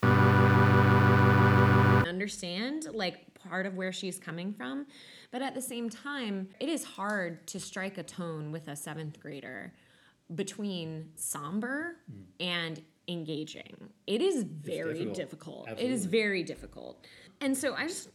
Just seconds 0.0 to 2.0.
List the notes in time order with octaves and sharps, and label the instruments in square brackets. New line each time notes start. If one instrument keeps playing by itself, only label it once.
[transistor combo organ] G2 B2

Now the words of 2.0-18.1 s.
understand like part of where she's coming from but at the same time it is hard to strike a tone with a seventh grader between somber mm. and engaging. It is very difficult. difficult. It is very difficult. And so I just